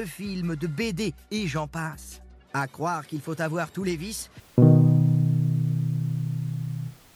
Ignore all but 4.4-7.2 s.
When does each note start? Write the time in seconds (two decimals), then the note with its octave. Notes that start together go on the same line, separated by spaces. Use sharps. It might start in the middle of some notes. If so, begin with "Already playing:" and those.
4.58 B2 D#3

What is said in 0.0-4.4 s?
films, de BD, et j'en passe. À croire qu'il faut avoir tous les vices